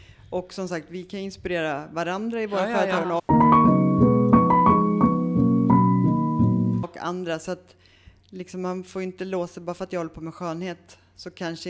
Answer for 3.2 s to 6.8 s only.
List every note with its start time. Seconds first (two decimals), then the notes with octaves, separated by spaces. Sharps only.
3.29 D#3 A#3 D#4 A#5
3.40 B5
3.52 C#6
3.63 C#3 F#3 B3 D#4
3.98 B2 G#3 B3
4.32 F3 B3 D#4 C#6
4.50 B5
4.66 F3 G#3 D#4 C#6
5.01 F3 B3 D#4 C#6
5.35 B2 F#3 A#3 C#4
5.69 B2 F#3 C#4 B5
6.04 D#3 A#3 D#4
6.39 A#2 F#3 B3 D#4